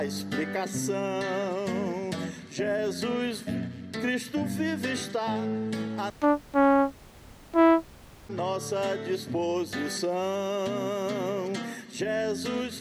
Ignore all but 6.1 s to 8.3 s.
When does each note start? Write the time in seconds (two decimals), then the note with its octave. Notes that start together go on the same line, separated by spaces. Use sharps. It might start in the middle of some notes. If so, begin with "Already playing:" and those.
6.23 D4
6.55 C#4
7.55 E4